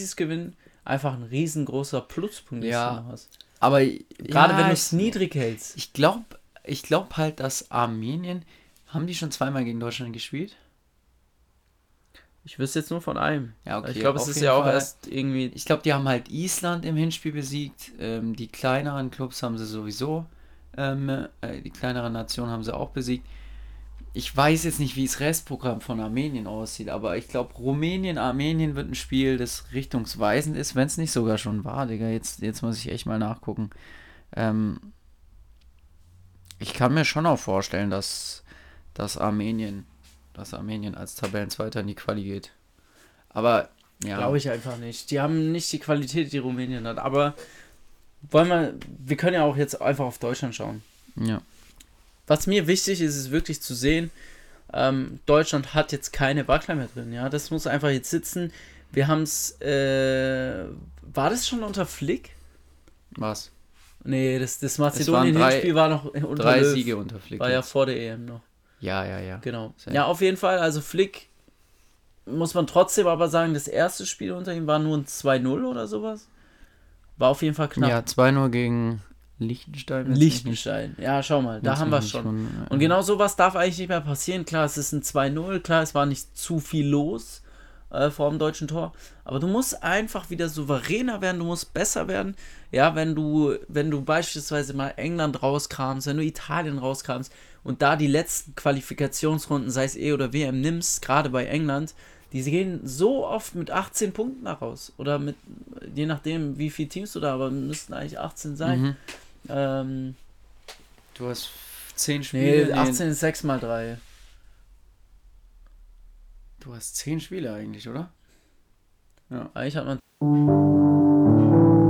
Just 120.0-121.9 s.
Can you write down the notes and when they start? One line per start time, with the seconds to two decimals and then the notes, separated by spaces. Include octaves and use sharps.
120.21 D3
120.47 G2
120.73 D3
121.00 D3
121.25 A2
121.51 E3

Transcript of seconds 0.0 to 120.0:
es gewinnen, einfach ein riesengroßer Pluspunkt ist. Ja, aber gerade ja, wenn du es niedrig hältst. Ich glaube ich glaub halt, dass Armenien, haben die schon zweimal gegen Deutschland gespielt? Ich wüsste jetzt nur von einem. Ja, okay. Ich glaube, es ist ja auch Fall. erst irgendwie. Ich glaube, die haben halt Island im Hinspiel besiegt. Ähm, die kleineren Clubs haben sie sowieso. Ähm, äh, die kleineren Nationen haben sie auch besiegt ich weiß jetzt nicht, wie das Restprogramm von Armenien aussieht, aber ich glaube, Rumänien, Armenien wird ein Spiel, das richtungsweisend ist, wenn es nicht sogar schon war, Digga. Jetzt, jetzt muss ich echt mal nachgucken. Ähm, ich kann mir schon auch vorstellen, dass, dass Armenien, dass Armenien als Tabellenzweiter in die Quali geht. Aber ja. Glaube ich einfach nicht. Die haben nicht die Qualität, die Rumänien hat. Aber wollen wir, wir können ja auch jetzt einfach auf Deutschland schauen. Ja. Was mir wichtig ist, ist wirklich zu sehen, ähm, Deutschland hat jetzt keine Wackler mehr drin. Ja, das muss einfach jetzt sitzen. Wir haben es. Äh, war das schon unter Flick? Was? Nee, das, das Mazedonien-Hinspiel war noch unter Drei Löw. Siege unter Flick. War jetzt. ja vor der EM noch. Ja, ja, ja. Genau. Sehr ja, auf jeden Fall. Also Flick muss man trotzdem aber sagen, das erste Spiel unter ihm war nur ein 2-0 oder sowas. War auf jeden Fall knapp. Ja, 2-0 gegen Liechtenstein? Liechtenstein, ja, schau mal, da haben wir es schon. schon ja. Und genau sowas darf eigentlich nicht mehr passieren. Klar, es ist ein 2-0, klar, es war nicht zu viel los äh, vor dem deutschen Tor. Aber du musst einfach wieder souveräner werden, du musst besser werden. Ja, wenn du, wenn du beispielsweise mal England rauskramst, wenn du Italien rauskramst und da die letzten Qualifikationsrunden, sei es E oder WM, nimmst, gerade bei England, die gehen so oft mit 18 Punkten nach raus. Oder mit, je nachdem, wie viele Teams du da, aber müssten eigentlich 18 sein. Mhm. Ähm, du hast 10 Spiele. Nee, 18 ist 6 mal 3. Du hast 10 Spiele eigentlich, oder? Ja. Eigentlich hat man